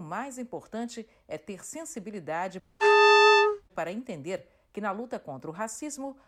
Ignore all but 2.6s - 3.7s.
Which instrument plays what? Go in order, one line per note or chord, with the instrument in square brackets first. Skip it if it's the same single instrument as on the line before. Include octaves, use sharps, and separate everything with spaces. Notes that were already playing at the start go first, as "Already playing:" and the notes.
[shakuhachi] G#4 [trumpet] A5